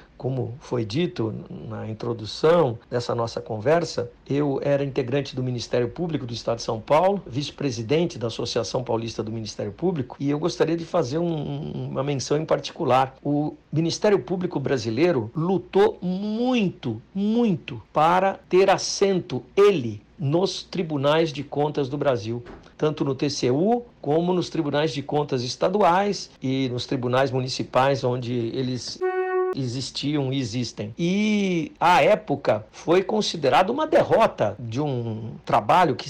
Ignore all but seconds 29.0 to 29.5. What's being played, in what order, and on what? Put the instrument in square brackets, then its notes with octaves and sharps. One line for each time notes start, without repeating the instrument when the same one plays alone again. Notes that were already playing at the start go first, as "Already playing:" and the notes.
[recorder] F#4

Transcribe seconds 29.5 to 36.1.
existiam e existem. E à época foi considerado uma derrota de um trabalho que